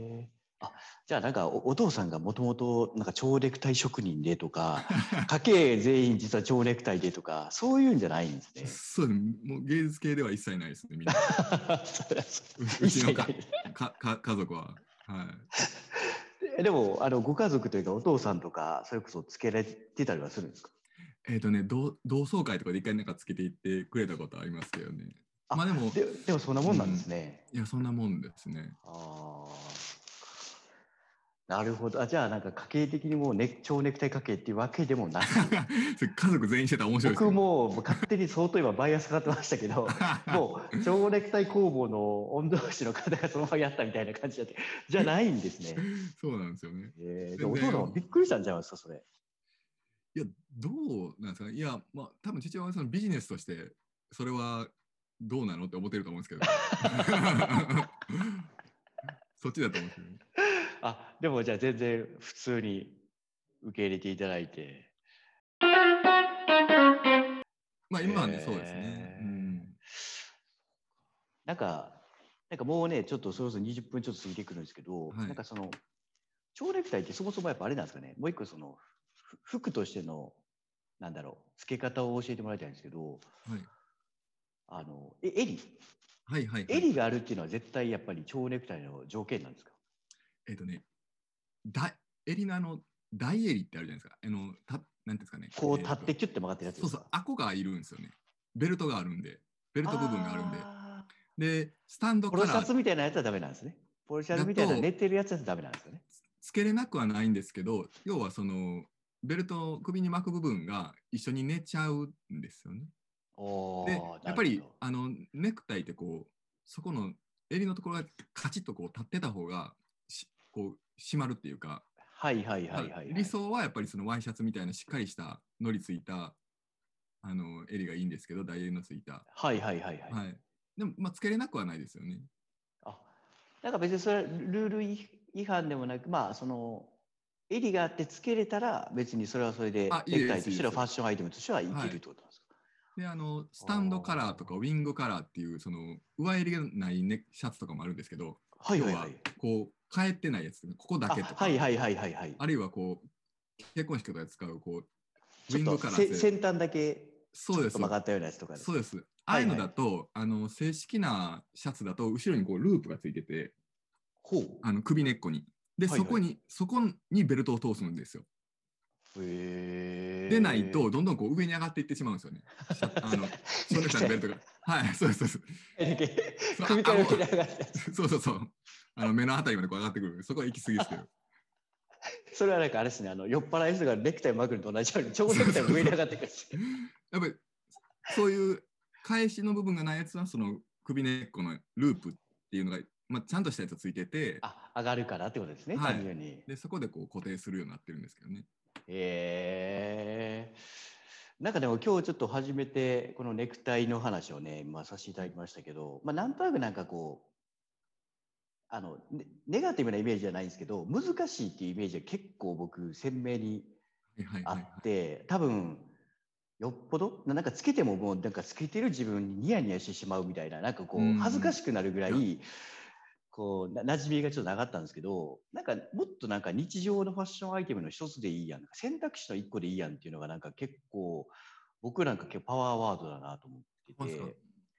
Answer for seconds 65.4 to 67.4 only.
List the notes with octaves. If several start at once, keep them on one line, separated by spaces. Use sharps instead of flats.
F4
F#4
F4
F#4
D#4
D#4
C#4
C4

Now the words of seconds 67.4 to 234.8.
まあ、今はね、へーそうですね。うん。なんか、なんかもうね、ちょっとそろそろ20分ちょっと過ぎてくるんですけど、はいなんかその、蝶ネクタイってそもそもやっぱあれなんですかね、もう一個その、ふ服としての、なんだろう、付け方を教えてもらいたいんですけど、はい。あの、え襟？はいはい、はい。襟があるっていうのは絶対やっぱり蝶ネクタイの条件なんですか？えっ、とね、だ襟のあの、大襟ってあるじゃないですか。あの、たなんですかね。こう立ってキュッて曲がってるやつでそうそうアコがいるんですよね。ベルトがあるんで、ベルト部分があるんで。あで、スタンドーポロシャツみたいなやつはダメなんですね。ポロシャツみたいな寝てるやつはダメなんですよね。つけれなくはないんですけど、要はその、ベルト、首に巻く部分が一緒に寝ちゃうんですよね。でやっぱりあのネクタイってこう、そこの襟のところがカチッとこう立ってた方がしこう締まるっていうか、はいはいはいはい、はい。理想はやっぱりそのワイシャツみたいなしっかりしたのりついたあの襟がいいんですけど、大襟のついた。はいはいはいはい。はい。でも、まあ、つけれなくはないですよね。あなんか別にそれはルール違反でもなく、まあその襟があってつけれたら別にそれはそれでネクタイとしてのいいですファッションアイテムとしてはいけるってことなんですか、で、あの、スタンドカラーとかウィングカラーっていう、その上襟がない、ね、シャツとかもあるんですけど、はいはいはい。要はこう、変えてないやつ、ここだけとか、あはいはいはいはいはい。あるいはこう、結婚式とかで使う、こう、ウィングカラー先端だけちそうです曲がったようなやつとか？そうです。ああいうのだと、あの正式なシャツだと後ろにこうループがついてて、ほう。あの首根っこに。で、はいはいそこに、そこにベルトを通すんですよ。でないと、どんどんこう上に上がっていってしまうんですよね。あの、少年さんのベルトが。はい、そうそうです。首から上に上がってそうそうそう。あの目のあたりまでこう上がってくる。そこは行き過ぎですけど。それはなんかあれですね、あの酔っ払い人がネクタイ巻くのと同じように、ちょうどネクタイの上に上がってくる。やっぱり、そういう返しの部分がないやつは、その首根っこのループっていうのが、まあ、ちゃんとしたやつついてて、あ、上がるからってことですね、はい。単純に。でそこでこう固定するようになってるんですけどね。へえ。なんかでも今日ちょっと初めてこのネクタイの話をね、まあ、させていただきましたけど、まあ、なんとなくなんかこうあのネネガティブなイメージじゃないんですけど難しいっていうイメージが結構僕鮮明にはいはいあはいはい。って、多分よっぽど？ななんかつけてももうなんかつけてる自分にニヤニヤしてしまうみたいななんかこう恥ずかしくなるぐらいいこうな馴染みがちょっとなかったんですけどなんかもっとなんか日常のファッションアイテムの一つでいいやん。選択肢の一個でいいやんっていうのがなんか結構僕なんか結構パワーワードだなと思ってて